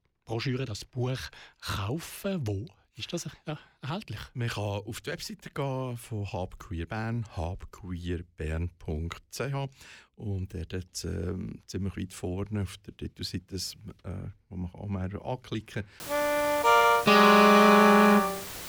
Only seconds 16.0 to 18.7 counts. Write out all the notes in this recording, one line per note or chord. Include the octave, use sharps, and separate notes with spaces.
D4
A#4 D5 F5
F#3 G#3 G4 D5